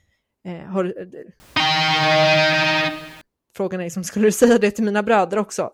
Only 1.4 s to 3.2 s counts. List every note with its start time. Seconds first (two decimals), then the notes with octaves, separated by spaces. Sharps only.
1.57 D#4 G5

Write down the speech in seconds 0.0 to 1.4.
eh, har, eh,